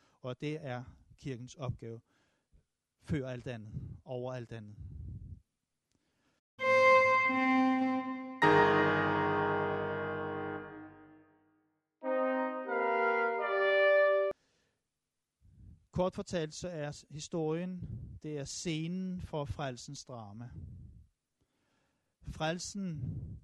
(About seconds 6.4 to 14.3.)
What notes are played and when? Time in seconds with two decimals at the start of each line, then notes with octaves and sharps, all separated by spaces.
6.62 C5
7.28 C4
8.42 G1 D#3 G#4 A#5 A#6
12.04 C4 D#4
12.67 A#3 G4 A#4 B4 F5
13.40 G4 D5